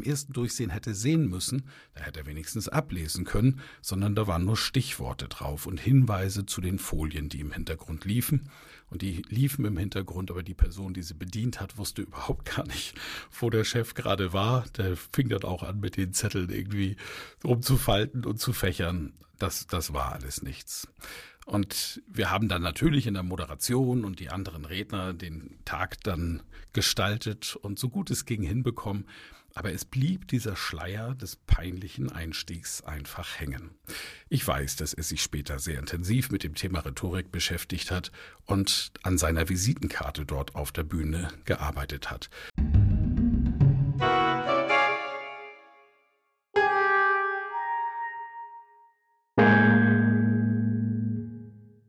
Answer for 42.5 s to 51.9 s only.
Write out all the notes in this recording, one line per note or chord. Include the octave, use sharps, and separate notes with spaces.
D2
G2
D#3
G1
A#3
C2
F4
C#3
A#3 B3 E4 F#4 B4 E5
C3 C#4 E4 D5
G#4 C#5 D5 F5
G4 G#4
A#5
A2 G#3 A#3 G#4 G6 G#6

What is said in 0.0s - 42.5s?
ersten Durchsehen hätte sehen müssen, da hätte er wenigstens ablesen können, sondern da waren nur Stichworte drauf und Hinweise zu den Folien, die im Hintergrund liefen. Und die liefen im Hintergrund, aber die Person, die sie bedient hat, wusste überhaupt gar nicht, wo der Chef gerade war. Der fing dann auch an, mit den Zetteln irgendwie rumzufalten und zu fächern. Das, das war alles nichts. Und wir haben dann natürlich in der Moderation und die anderen Redner den Tag dann gestaltet und so gut es ging hinbekommen, aber es blieb dieser Schleier des peinlichen Einstiegs einfach hängen. Ich weiß, dass er sich später sehr intensiv mit dem Thema Rhetorik beschäftigt hat und an seiner Visitenkarte dort auf der Bühne gearbeitet hat.